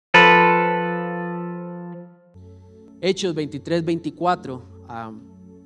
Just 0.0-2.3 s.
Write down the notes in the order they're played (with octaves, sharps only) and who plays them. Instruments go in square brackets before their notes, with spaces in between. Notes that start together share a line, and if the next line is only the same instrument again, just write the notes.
[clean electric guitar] F3 A4 B4